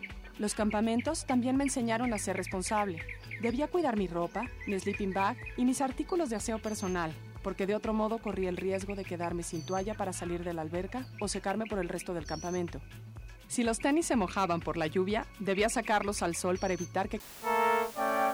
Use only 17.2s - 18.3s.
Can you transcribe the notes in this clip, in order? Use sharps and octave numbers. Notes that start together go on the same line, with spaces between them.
A3 A#3 A4 A#4 A#5
A3 C#4 D5 G5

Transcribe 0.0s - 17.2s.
Los campamentos también me enseñaron a ser responsable. Debía cuidar mi ropa, mi sleeping bag y mis artículos de aseo personal, porque de otro modo corría el riesgo de quedarme sin toalla para salir de la alberca o secarme por el resto del campamento. Si los tenis se mojaban por la lluvia, debía sacarlos al sol para evitar que